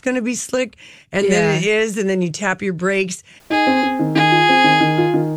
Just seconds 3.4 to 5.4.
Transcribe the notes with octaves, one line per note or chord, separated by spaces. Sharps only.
D#4 G#4
C4
C4
D#3
D#3 G#4
F4
C4
D#3
D#3
F4
D#3